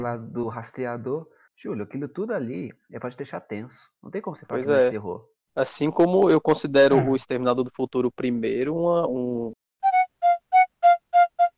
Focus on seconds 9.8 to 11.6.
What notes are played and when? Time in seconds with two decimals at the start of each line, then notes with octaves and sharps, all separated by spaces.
9.83 G5
9.92 F#5
10.23 F5
10.53 F#5
10.83 F5
11.14 F5
11.39 F5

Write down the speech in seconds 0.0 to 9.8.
lá do rastreador. Júlio, aquilo tudo ali é pra te deixar tenso. Não tem como você fazer Pois mais é. terror. Assim como eu considero É. o Exterminador do Futuro primeiro uma- um,